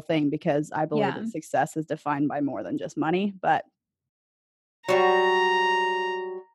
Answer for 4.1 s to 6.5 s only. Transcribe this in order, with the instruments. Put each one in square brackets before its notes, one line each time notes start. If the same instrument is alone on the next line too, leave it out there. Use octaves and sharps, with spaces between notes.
[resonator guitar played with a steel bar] F#3 G3 F#4 [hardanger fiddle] A#5